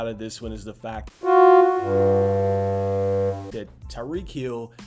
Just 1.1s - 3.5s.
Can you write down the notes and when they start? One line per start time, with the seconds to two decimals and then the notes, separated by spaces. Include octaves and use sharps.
1.24 F4 F#4
1.80 G2